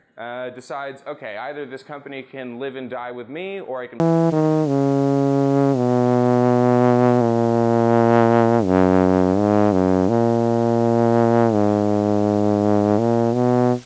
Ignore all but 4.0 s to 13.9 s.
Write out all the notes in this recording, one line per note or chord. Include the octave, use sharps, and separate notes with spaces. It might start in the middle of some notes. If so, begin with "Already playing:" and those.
Already playing: E3
D#3
C#3
B2
A#2
F#2
G#2
F#2
A#2
G#2
A#2
B2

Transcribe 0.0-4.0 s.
uh, decides, okay, either this company can live and die with me, or I can